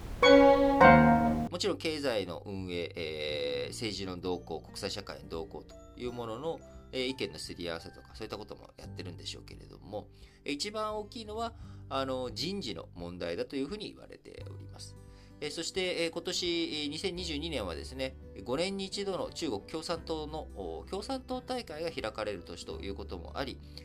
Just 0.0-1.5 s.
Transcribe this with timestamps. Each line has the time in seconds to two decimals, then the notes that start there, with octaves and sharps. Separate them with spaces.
0.23 C#4 B4 C#6
0.81 D#2 C5 F5 F#5 A#5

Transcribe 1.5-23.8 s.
もちろん経済の運営、えー、政治の動向、国際社会の動向というものの、えー、意見のすり合わせとか、そういったこともやってるんでしょうけれども、一番大きいのは、あの、人事の問題だというふうに言われております。えそして、え今年 2022年はですね、5年に一度の中国共産党の共産党大会が開かれる年ということもあり、